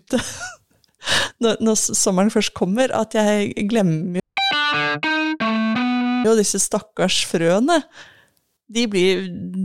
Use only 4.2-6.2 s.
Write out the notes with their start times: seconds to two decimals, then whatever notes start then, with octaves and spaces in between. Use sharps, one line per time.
4.38 G5
4.53 D4
4.74 D3
5.04 D#4
5.41 A3
5.76 B3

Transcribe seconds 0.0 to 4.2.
ute når, når sommeren først kommer, at jeg glemmer